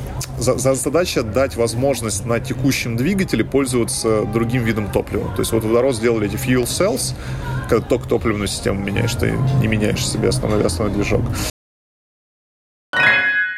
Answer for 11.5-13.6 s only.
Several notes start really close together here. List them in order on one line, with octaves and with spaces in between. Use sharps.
F#6 A#6 D#7 G#6 C7